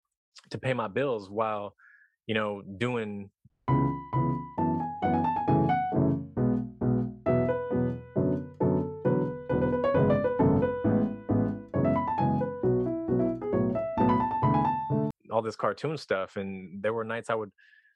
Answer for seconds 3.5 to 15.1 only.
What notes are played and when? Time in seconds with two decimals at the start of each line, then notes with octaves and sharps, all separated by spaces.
3.68 C#2 C#3 E3 B3 B5
4.13 C#2 C#3 E3 B3 B5
4.58 F#2 E3 B3 A5
4.80 G#5
5.02 F#2 E3 B3 F#5
5.14 G#5
5.24 A5
5.36 G#5
5.48 F#2 C#3 E3 A3 G#5
5.69 F#5
5.92 F#2 C#3 E3 A3
6.37 B1 B2 G#3 B3
6.81 B1 B2 G#3 B3
7.26 E2 B2 F#3 B3 E5
7.48 B4
7.71 E2 B2 F#3 B3
8.16 F#2 D3 F#3 B3
8.60 F#2 D3 F#3 B3 A4
9.05 E1 E2 D3 F#3 B4
9.49 E1 E2 D3 F#3 B4
9.61 B4
9.72 B4
9.84 C#5
9.94 G#1 F#2 C#3 G#3 B3 B4
10.10 D5
10.24 B4
10.39 G#1 F#2 C#3 G#3 B3 A4
10.62 B4
10.84 A1 A2 G#3 B3
11.29 A1 A2 G#3 B3
11.74 F#2 C#3 E3 G#3 B3 C#5
11.85 E5
11.96 B5
12.08 A5
12.18 F#2 C#3 E3 G#3 B3 G#5
12.41 B4
12.63 B1 B2 F#3 B3 F#4
12.86 E4
13.08 B1 B2 F#3 B3 F#4
13.19 E4
13.41 G#4
13.53 B1 A2 F#3 B3 C#5
13.75 E5
13.97 B1 A2 F#3 B3 A5
14.09 B5
14.20 A5
14.31 A5
14.42 E2 D3 A3 B5
14.54 G#5
14.65 A5
14.90 D3 A3